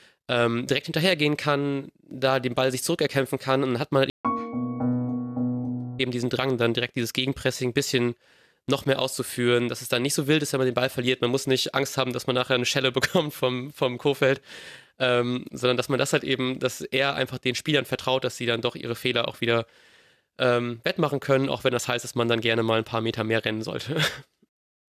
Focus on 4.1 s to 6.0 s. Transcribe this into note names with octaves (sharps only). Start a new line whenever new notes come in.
A#3 C#6
B2
B2
B2
B2
B2